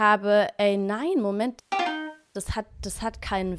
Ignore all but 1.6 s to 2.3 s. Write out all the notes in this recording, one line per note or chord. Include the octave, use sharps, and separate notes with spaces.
G4
F4
D#4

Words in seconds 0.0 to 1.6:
habe, ey, nein, Moment,